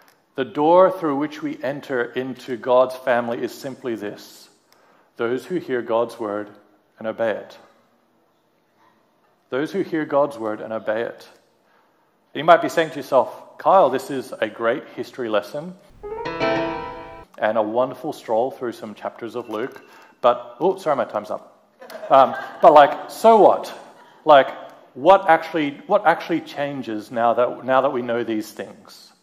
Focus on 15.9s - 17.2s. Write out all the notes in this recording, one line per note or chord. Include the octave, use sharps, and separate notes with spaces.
G#4
A4
A#4
E3 B4
A3 C4 E4 A#4
A4
E3 A#4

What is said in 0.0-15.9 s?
The door through which we enter into God's family is simply this those who hear God's word and obey it. Those who hear God's word and obey it. You might be saying to yourself, Kyle, this is a great history lesson